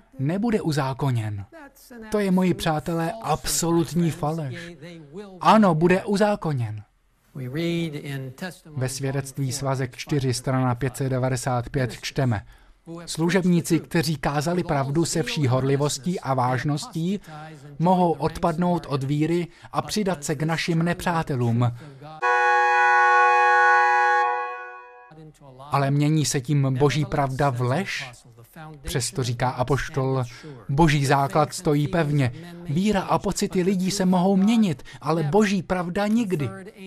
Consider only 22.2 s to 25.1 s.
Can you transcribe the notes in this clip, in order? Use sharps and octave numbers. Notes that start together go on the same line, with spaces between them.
F#4 B4 G#5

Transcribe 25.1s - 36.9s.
Ale mění se tím boží pravda v lež? Přesto říká apoštol, boží základ stojí pevně. Víra a pocity lidí se mohou měnit, ale boží pravda nikdy.